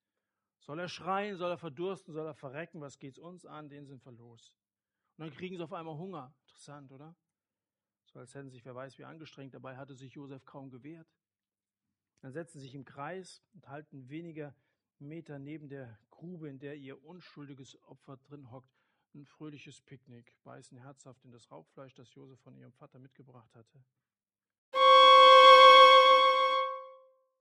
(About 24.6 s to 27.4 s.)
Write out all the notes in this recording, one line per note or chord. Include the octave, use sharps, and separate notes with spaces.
C5 C#6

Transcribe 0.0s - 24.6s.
Soll er schreien, soll er verdursten, soll er verrecken, was geht's uns an, den sind wir los. Und dann kriegen sie auf einmal Hunger. Interessant, oder? So als hätten sich wer weiß wie angestrengt, dabei hatte sich Josef kaum gewehrt. Dann setzen sie sich im Kreis und halten weniger Meter neben der Grube, in der ihr unschuldiges Opfer drin hockt, ein fröhliches Picknick, beißen herzhaft in das Rauchfleisch, das Josef von ihrem Vater mitgebracht hatte.